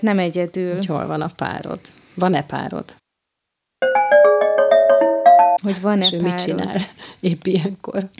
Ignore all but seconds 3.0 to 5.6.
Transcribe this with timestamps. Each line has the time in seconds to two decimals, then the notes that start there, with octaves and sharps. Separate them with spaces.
3.82 C5
3.95 G#5
4.12 D5
4.25 G#4
4.41 D#5
4.58 C#5
4.71 E5
4.90 C#5
5.01 E4
5.26 F5
5.39 A5